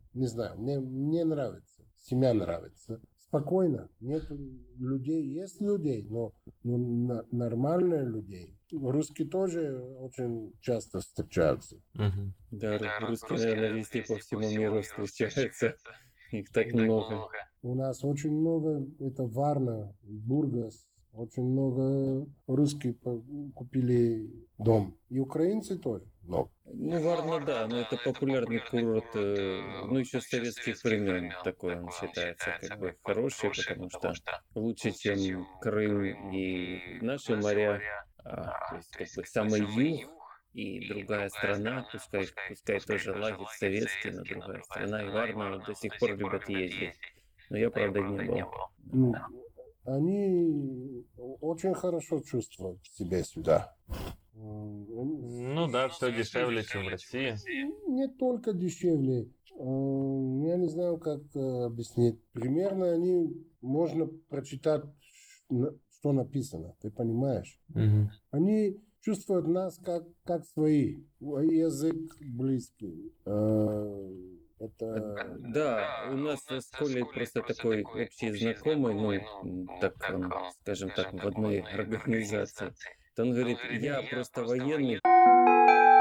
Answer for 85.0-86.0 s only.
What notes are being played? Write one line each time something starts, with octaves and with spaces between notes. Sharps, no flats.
F4 F#5
B3
A4 G#5
A4 G5